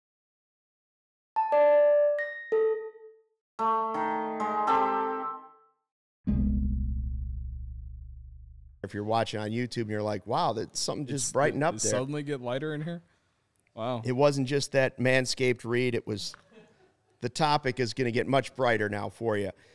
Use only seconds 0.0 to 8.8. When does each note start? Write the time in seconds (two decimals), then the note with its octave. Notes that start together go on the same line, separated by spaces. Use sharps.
1.36 A5
1.52 D5
2.19 A#6
2.52 A4
3.59 A3
3.94 D#3
4.40 G#3
4.67 C4 G4 A4
6.27 D#1 C2 G#3 B3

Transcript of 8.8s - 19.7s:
If you're watching on YouTube and you're like, wow, that something just brightened up there. Suddenly get lighter in here. Wow. It wasn't just that manscaped read. It was the topic is going to get much brighter now for you.